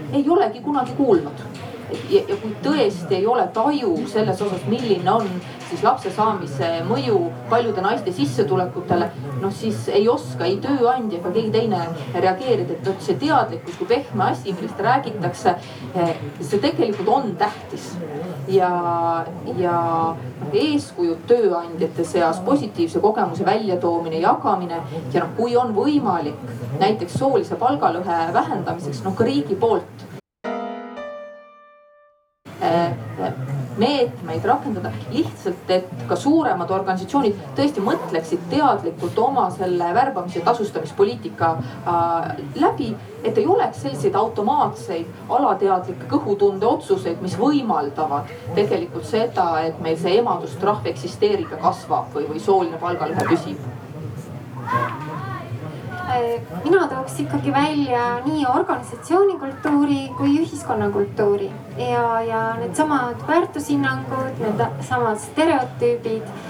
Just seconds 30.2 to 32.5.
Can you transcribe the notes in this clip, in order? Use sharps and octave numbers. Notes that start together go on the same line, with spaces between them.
G#3 A#3 B3 A#4 E5 F5
D5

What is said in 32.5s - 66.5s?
eh, meetmeid rakendada. lihtsalt, et ka suuremad organisatsioonid tõesti mõtleksid teadlikult oma selle värbamise tasustamispoliitika äh, läbi. et ei oleks selliseid automaatseid alateadlikke kõhutunde otsuseid, mis võimaldavad tegelikult seda, et meil see emadustrahv eksisteerib ja kasvab või, või sooline palgalõhe püsib mina tooks ikkagi välja nii organisatsioonikultuuri kui ühiskonnakultuuri ja, ja needsamad väärtushinnangud, needsamad stereotüübid,